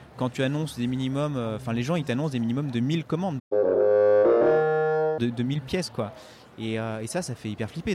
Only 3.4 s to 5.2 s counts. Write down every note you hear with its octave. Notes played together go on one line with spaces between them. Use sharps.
G#2
F#2
G#2
A#2
D#3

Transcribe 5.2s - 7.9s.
de, de 1000 pièces, quoi. Et, ça, ça fait hyper flipper.